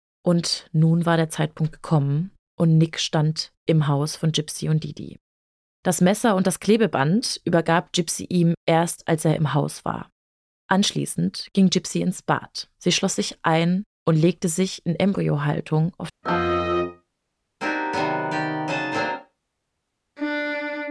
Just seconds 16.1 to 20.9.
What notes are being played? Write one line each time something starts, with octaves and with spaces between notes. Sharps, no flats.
F2 F3 B3 D#5 E6
A#3 C4 D4 D#4 F#4 G4
C3 D#3 F#3 G3 B3
D#3 G4 D5
C#3 F#3 D#4 G#4 D#5 A5
F#3 A#3 C4 D4 C5 A#5
D4